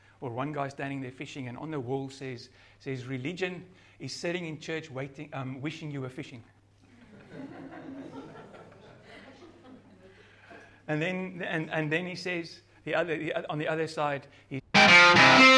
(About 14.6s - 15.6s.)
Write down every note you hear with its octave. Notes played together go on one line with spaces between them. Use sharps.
G#3 G5
F3
C3 E3
C4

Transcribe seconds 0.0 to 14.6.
or one guy standing there fishing, and on the wall says, says religion is sitting in church waiting, um, wishing you were fishing. and, then, and, and then he says, the other, the, on the other side, he